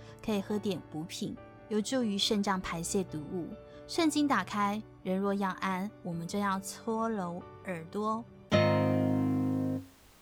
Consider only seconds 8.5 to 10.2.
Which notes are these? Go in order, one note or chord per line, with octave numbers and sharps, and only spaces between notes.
G#2 D#3 C4 F4 D#5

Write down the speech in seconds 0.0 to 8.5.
可以喝点补品，有助于肾脏排泄毒物。肾经打开，人若要安，我们就要搓揉耳朵，